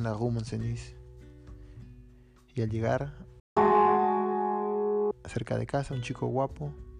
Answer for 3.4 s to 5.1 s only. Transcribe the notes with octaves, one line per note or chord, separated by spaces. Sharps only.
G#3 F#4 G#5 A5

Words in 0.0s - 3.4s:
la Rue Montcenis. Y al llegar